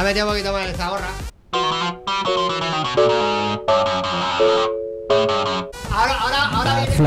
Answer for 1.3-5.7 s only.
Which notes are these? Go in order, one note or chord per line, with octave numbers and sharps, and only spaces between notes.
F3 F#4 B4 D#5 F#5
D#3
E3
F3
G3
F#3 F#4 A#4 C#5 F5
F3
E3
E3
D#3
B2
A#2 F#4 A4 D5
A#2
G#2
G2 C#5 E5 A5 D6
F#2
F#2
F2
F#2
F2
E2 F4 A4 C#5
F2
G2
A2 G#4 C#5 E5
G2
F#2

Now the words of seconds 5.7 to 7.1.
Ahora, ahora, ahora Ah, viene,